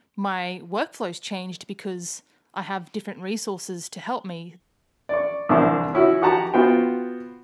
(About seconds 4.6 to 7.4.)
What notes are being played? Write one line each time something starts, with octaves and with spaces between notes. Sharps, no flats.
D5 C#6
C2 C3 E3 D4 A#4 C5
C#4 E4 F#4
F#4 G4 F#5 A5 A#5
B3 F4 F#4 C5 G5